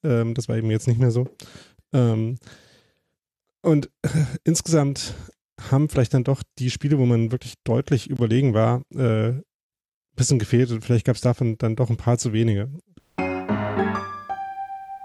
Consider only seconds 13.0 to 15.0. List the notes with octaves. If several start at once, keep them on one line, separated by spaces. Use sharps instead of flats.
F#2 C#4 F#5 C7 D#7
C2 G#2 G#3
G2 A3 G4 G#6
D6
G5